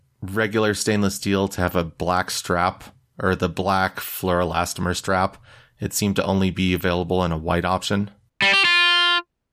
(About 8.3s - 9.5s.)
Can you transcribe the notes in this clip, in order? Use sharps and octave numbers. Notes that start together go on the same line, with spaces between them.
G3
G4
F4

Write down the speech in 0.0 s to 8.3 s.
regular stainless steel to have a black strap or the black fluoroelastomer strap. It seemed to only be available in a white option.